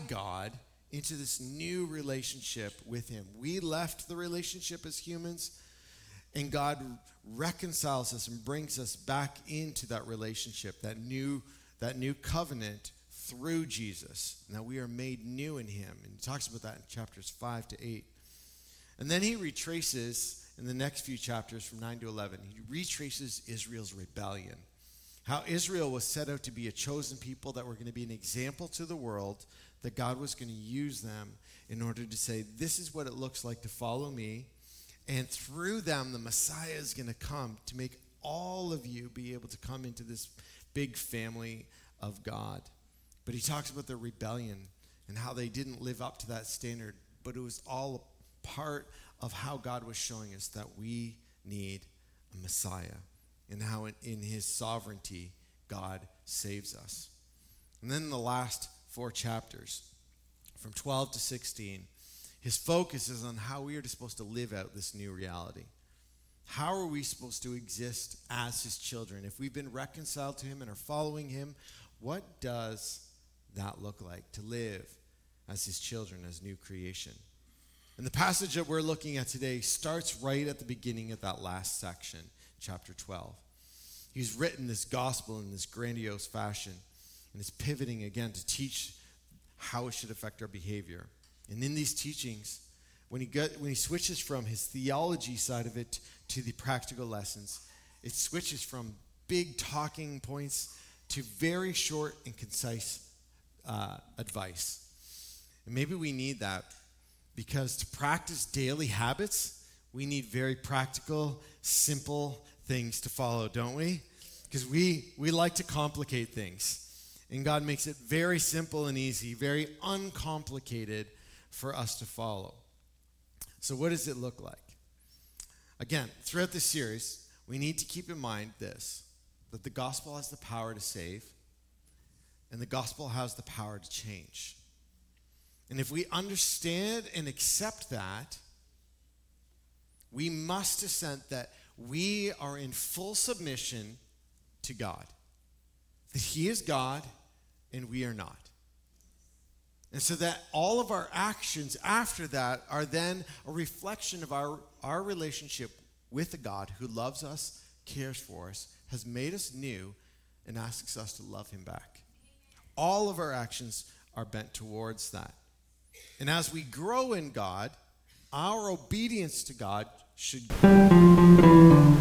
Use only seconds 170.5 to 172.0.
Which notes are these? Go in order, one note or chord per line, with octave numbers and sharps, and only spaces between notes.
G3
F3
F3
F3
E3
D3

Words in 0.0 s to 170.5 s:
God into this new relationship with Him. We left the relationship as humans and God reconciles us and brings us back into that relationship, that new, that new covenant through Jesus. Now we are made new in him. And he talks about that in chapters 5 to 8. And then he retraces in the next few chapters from 9 to 11, he retraces Israel's rebellion. How Israel was set out to be a chosen people that were going to be an example to the world, that God was going to use them in order to say, This is what it looks like to follow me and through them, the Messiah is going to come to make all of you be able to come into this big family of God. But he talks about their rebellion and how they didn't live up to that standard, but it was all part of how God was showing us that we need a Messiah and how in, in his sovereignty, God saves us. And then the last four chapters, from 12 to 16, his focus is on how we are supposed to live out this new reality. How are we supposed to exist as his children? If we've been reconciled to him and are following him, what does that look like to live as his children, as new creation? And the passage that we're looking at today starts right at the beginning of that last section, chapter 12. He's written this gospel in this grandiose fashion and is pivoting again to teach how it should affect our behavior. And in these teachings, when he, when he switches from his theology side of it to the practical lessons, it switches from big talking points to very short and concise uh, advice. And maybe we need that because to practice daily habits, we need very practical, simple things to follow, don't we? Because we, we like to complicate things. And God makes it very simple and easy, very uncomplicated for us to follow. So, what does it look like? Again, throughout this series, we need to keep in mind this that the gospel has the power to save, and the gospel has the power to change. And if we understand and accept that, we must assent that we are in full submission to God, that He is God and we are not. And so that all of our actions after that are then a reflection of our, our relationship with a God who loves us, cares for us, has made us new, and asks us to love him back. All of our actions are bent towards that. And as we grow in God, our obedience to God should